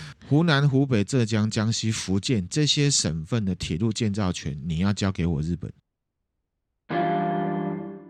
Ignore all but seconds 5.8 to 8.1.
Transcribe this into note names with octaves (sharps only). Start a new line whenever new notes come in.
F#2 E3 G3 D4 F4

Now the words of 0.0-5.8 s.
湖南、湖北、浙江、江西、福建这些省份的铁路建造权，你要交给我日本。